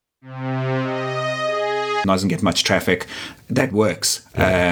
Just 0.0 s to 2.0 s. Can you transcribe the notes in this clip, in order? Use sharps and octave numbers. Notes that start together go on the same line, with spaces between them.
C3
D#5
G#4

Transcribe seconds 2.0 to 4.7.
doesn't get much traffic, that works. Yeah.